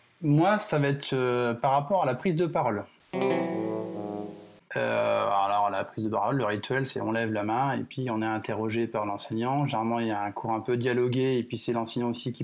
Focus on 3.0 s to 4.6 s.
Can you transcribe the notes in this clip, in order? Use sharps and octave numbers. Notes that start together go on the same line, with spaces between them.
C3 F#3
G3
E3 F#3
A2
G#2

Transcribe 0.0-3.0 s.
Moi, ça va être par rapport à la prise de parole.